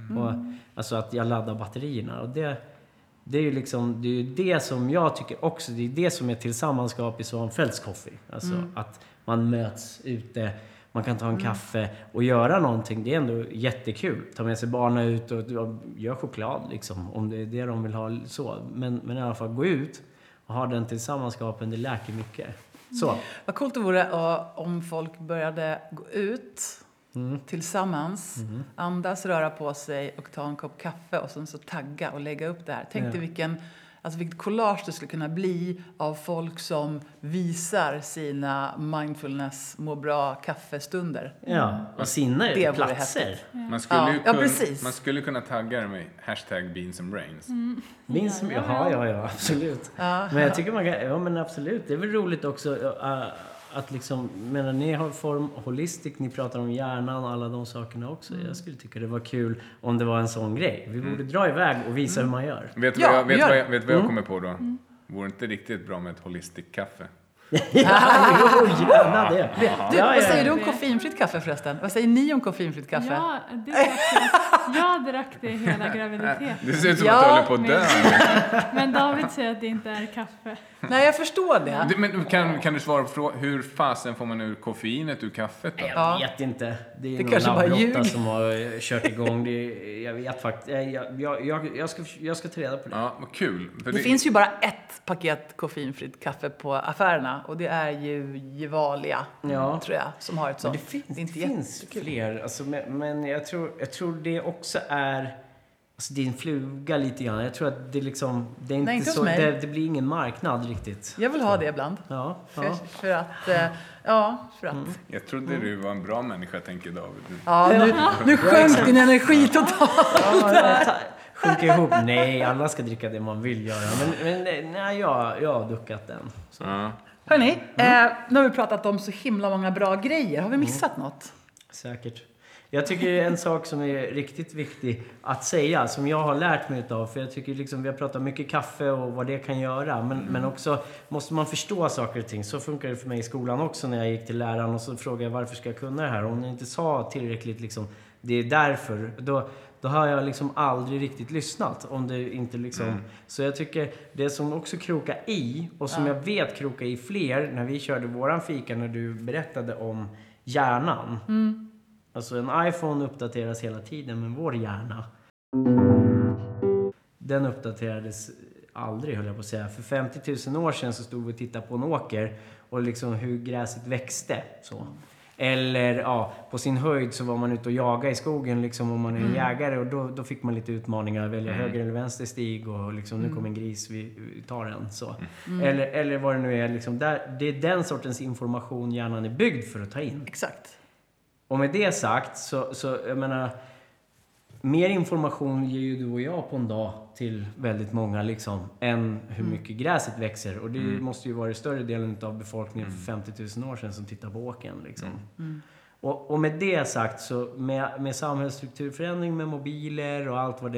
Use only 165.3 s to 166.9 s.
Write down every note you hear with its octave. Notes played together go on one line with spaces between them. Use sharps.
C3
B2
G2
A2
G3